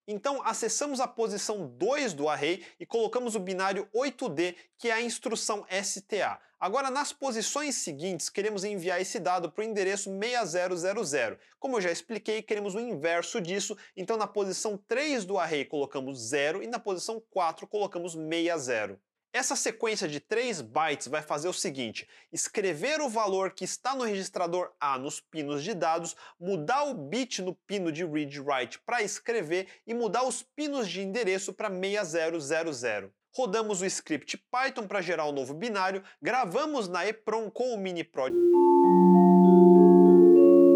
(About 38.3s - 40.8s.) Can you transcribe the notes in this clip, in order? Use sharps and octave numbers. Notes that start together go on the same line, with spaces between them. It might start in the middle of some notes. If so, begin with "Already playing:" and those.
Already playing: F4
C#4 A5
F#3 G#5
F#3 F5
F4 F#4
C#4 G#4
F4 A4
C#4 C#5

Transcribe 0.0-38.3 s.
Então acessamos a posição 2 do array e colocamos o binário 8D, que é a instrução STA. Agora nas posições seguintes queremos enviar esse dado para o endereço 6000. Como eu já expliquei, queremos o inverso disso, então na posição 3 do array colocamos 0 e na posição 4 colocamos 60. Essa sequência de 3 bytes vai fazer o seguinte: escrever o valor que está no registrador A nos pinos de dados, mudar o bit no pino de read-write para escrever e mudar os pinos de endereço para 6000. rodamos o script Python para gerar o novo binário, gravamos na EPROM com o MiniPro